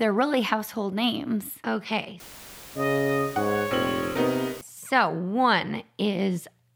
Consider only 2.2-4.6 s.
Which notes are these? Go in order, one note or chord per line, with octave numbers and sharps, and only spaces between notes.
C#3 D#5
G#2 C#5 F#5
F1 A#1 C4 F#7
C3 B3 D#4 A#4